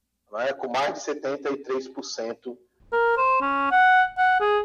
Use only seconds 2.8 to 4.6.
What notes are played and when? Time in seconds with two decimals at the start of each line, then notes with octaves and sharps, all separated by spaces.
2.93 A#4
3.17 C5
3.41 C#4
3.71 F#5
4.18 F#5
4.40 G#4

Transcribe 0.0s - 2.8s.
é? com mais de 73%